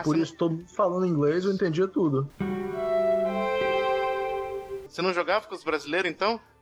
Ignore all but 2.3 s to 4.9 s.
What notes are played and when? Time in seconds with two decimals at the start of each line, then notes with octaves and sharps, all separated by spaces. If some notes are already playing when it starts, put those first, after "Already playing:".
2.41 G3 F#4
2.75 E5
3.28 A4 C5 G5
3.61 G4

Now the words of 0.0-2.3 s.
Ah, Por isso, não... todo mundo falando inglês, eu entendia tudo.